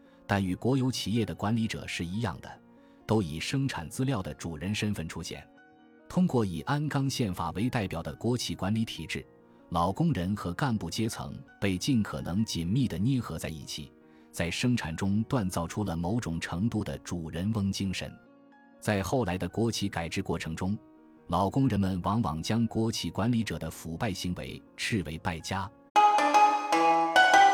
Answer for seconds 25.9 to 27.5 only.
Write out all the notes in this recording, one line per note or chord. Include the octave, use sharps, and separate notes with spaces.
G#4
D4
G#4
E3
F#5
G4